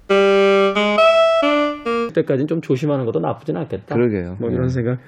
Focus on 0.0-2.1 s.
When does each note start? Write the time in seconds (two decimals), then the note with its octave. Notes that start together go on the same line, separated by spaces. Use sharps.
0.10 G3
0.75 G#3
0.97 E5
1.42 D4
1.86 A#3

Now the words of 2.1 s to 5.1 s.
때까지는 좀 조심하는 것도 나쁘진 않겠다. 그러게요. 뭐 네. 이런 생각